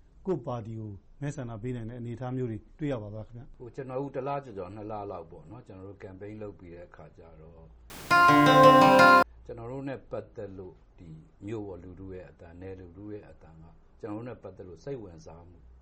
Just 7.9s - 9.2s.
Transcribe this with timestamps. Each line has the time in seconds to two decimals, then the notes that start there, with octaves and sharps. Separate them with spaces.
8.11 F4
8.28 D3
8.46 C4
8.63 C4
8.81 G3
8.99 F4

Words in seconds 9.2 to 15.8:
ကျနော်တို့နဲ့ ပတ်သက်လို့မြို့ပေါ်လူထုရဲ့အသံ၊နယ်လူထုရဲ့အသံကကျနော်တို့နဲ့ ပတ်သက်လို့ စိတ်ဝင်စားမှု